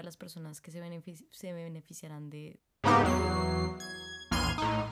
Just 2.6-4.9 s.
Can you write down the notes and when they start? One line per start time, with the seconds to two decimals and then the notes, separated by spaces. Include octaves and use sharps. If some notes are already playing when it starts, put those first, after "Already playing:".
2.84 G#2 C#3 A#3 B3 D#4 G4
3.03 E2 F#3 C7
3.80 G#6
4.31 A#1 E2 C6 F6 G#6 D#7
4.58 A2 D#4